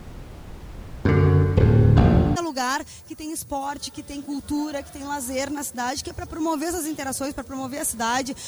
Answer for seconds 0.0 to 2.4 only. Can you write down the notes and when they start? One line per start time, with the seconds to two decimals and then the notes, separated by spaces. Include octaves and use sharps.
1.05 F#2 D3
1.57 D1 F2
1.96 F1 A#1 D#2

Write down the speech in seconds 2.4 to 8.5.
é lugar, que tem esporte, que tem cultura, que tem lazer na cidade, que é para promover essas interações, para promover a cidade.